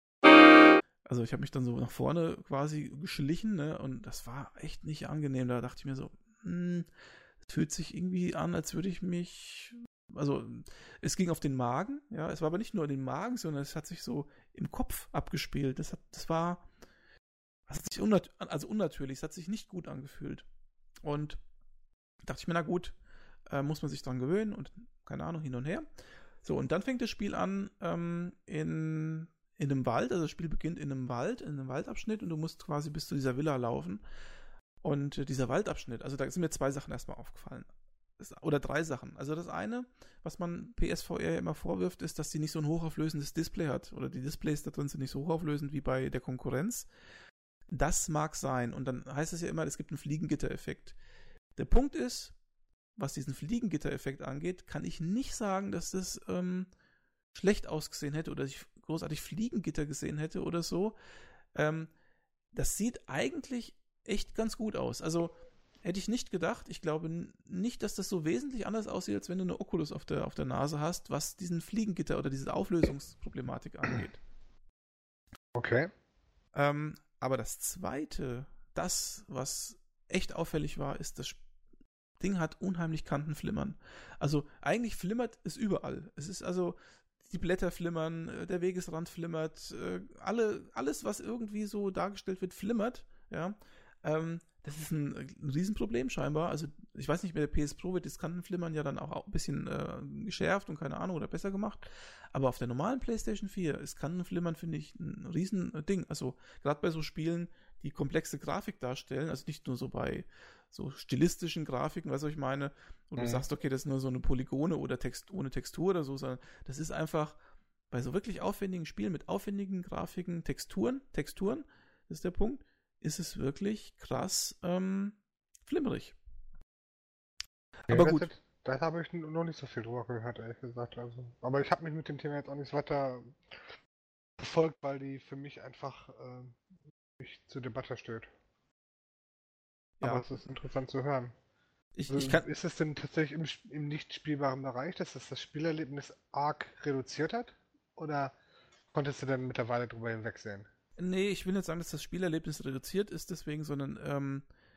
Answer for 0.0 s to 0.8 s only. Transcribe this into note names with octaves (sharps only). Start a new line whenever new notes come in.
F3 A#3 C#4 D#4 G4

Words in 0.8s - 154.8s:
also ich habe mich dann so nach vorne quasi geschlichen, ne? Und das war echt nicht angenehm. Da dachte ich mir so, hm, es fühlt sich irgendwie an, als würde ich mich also es ging auf den Magen, ja, es war aber nicht nur in den Magen, sondern es hat sich so im Kopf abgespielt. Das hat, das war, das hat sich unnat also unnatürlich, es hat sich nicht gut angefühlt. Und dachte ich mir, na gut, äh, muss man sich dran gewöhnen und keine Ahnung, hin und her. So, und dann fängt das Spiel an ähm, in, in einem Wald, also das Spiel beginnt in einem Wald, in einem Waldabschnitt und du musst quasi bis zu dieser Villa laufen. Und äh, dieser Waldabschnitt, also da sind mir zwei Sachen erstmal aufgefallen. Oder drei Sachen. Also das eine, was man PSVR immer vorwirft, ist, dass die nicht so ein hochauflösendes Display hat. Oder die Displays da drin sind nicht so hochauflösend wie bei der Konkurrenz. Das mag sein. Und dann heißt es ja immer, es gibt einen Fliegengitter-Effekt. Der Punkt ist, was diesen Fliegengitter-Effekt angeht, kann ich nicht sagen, dass das ähm, schlecht ausgesehen hätte oder ich großartig Fliegengitter gesehen hätte oder so. Ähm, das sieht eigentlich echt ganz gut aus. Also hätte ich nicht gedacht. Ich glaube nicht, dass das so wesentlich anders aussieht, als wenn du eine Oculus auf der, auf der Nase hast, was diesen Fliegengitter oder diese Auflösungsproblematik angeht. Okay. Ähm, aber das zweite, das, was echt auffällig war, ist, das Ding hat unheimlich Kantenflimmern. Also eigentlich flimmert es überall. Es ist also, die Blätter flimmern, äh, der Wegesrand flimmert, äh, alle, alles, was irgendwie so dargestellt wird, flimmert, ja. Ähm, das ist ein, ein Riesenproblem scheinbar. Also ich weiß nicht, mit der PS Pro wird das Kantenflimmern ja dann auch ein bisschen äh, geschärft und keine Ahnung oder besser gemacht. Aber auf der normalen PlayStation 4 ist Kantenflimmern, finde ich, ein Riesending. Also gerade bei so Spielen, die komplexe Grafik darstellen, also nicht nur so bei so stilistischen Grafiken, was ich meine, wo mhm. du sagst, okay, das ist nur so eine Polygone oder Text ohne Textur oder so, sondern das ist einfach bei so wirklich aufwendigen Spielen mit aufwendigen Grafiken, Texturen, Texturen, das ist der Punkt, ist es wirklich krass ähm, flimmerig. Ja, aber gut. da habe ich noch nicht so viel drüber gehört, ehrlich gesagt. Also, aber ich habe mich mit dem Thema jetzt auch nicht weiter verfolgt, weil die für mich einfach äh, mich zur Debatte stört. Ja. Aber es ist interessant zu hören. Ich, ich kann, ist es denn tatsächlich im, im nicht spielbaren Bereich, dass es das Spielerlebnis arg reduziert hat? Oder konntest du dann mittlerweile drüber hinwegsehen? Nee, ich will nicht sagen, dass das Spielerlebnis reduziert ist, deswegen, sondern ähm,